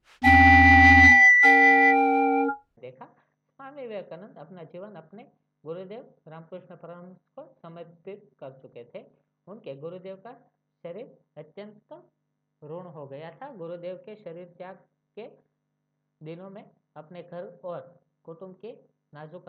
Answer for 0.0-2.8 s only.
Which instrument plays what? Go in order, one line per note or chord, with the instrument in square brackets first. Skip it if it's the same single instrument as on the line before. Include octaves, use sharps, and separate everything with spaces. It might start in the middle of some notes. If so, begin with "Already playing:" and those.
[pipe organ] E2 C4 C#4 [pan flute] G5 [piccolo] B6
[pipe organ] C#4 A#4 [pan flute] G5